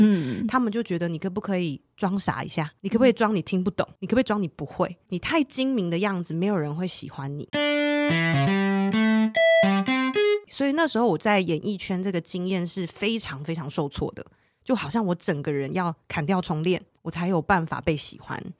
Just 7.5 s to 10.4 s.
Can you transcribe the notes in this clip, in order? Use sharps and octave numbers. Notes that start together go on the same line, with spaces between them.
D4
E3
C#3
G3
A3
E5
G3
C4
G#4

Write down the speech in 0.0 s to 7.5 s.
嗯，他们就觉得你可不可以装傻一下？你可不可以装你听不懂？你可不可以装你不会？你太精明的样子，没有人会喜欢你。